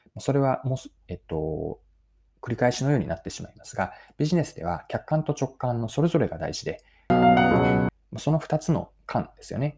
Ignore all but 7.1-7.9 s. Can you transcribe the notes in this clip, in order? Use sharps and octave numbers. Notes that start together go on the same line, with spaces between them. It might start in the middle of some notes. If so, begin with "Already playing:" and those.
Already playing: B1 B2 F#3 F5
F5
F#5
C#2 B2 F#3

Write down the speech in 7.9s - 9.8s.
その二つの感ですよね。